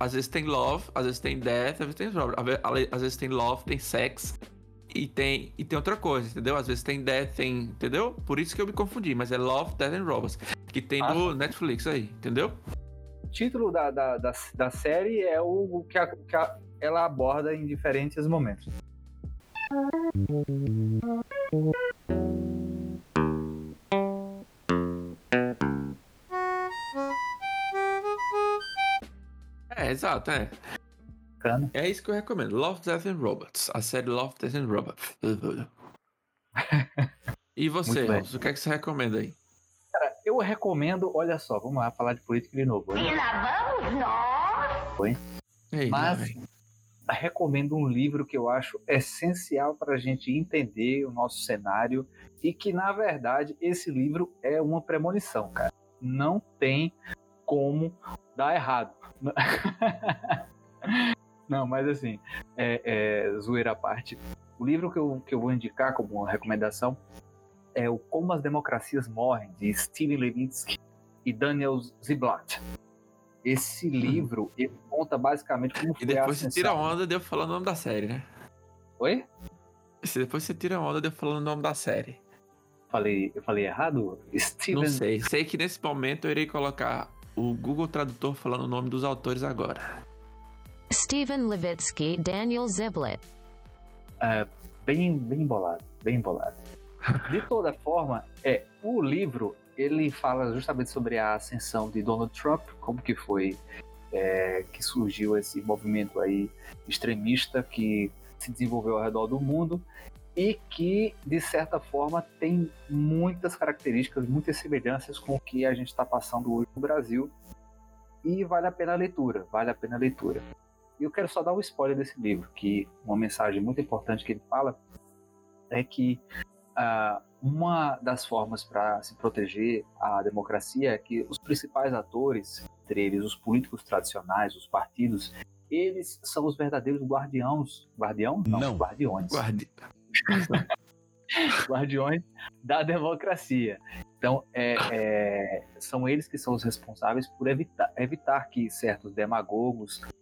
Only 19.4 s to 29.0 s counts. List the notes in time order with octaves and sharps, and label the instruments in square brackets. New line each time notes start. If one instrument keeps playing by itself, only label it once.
[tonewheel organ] A5
C#4
E4
G2
D3
C#3
A2
A#3
C#5
D#3
B4
[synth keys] E2 F#3
[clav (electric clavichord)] D#2
G3
F2
B2
C#2
[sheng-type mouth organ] F#4
A#5
C#4
B5
G5
G4
G#4
B5
G#4
G6
G5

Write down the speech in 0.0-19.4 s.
Às vezes tem love, às vezes tem death, às vezes tem Às vezes tem love, tem sex. E tem, e tem outra coisa, entendeu? Às vezes tem death, tem. Entendeu? Por isso que eu me confundi. Mas é Love, Death and Robots. Que tem Ah. no Netflix aí, entendeu? O título da, da, da, da série é o que, a- que a- ela aborda em diferentes momentos.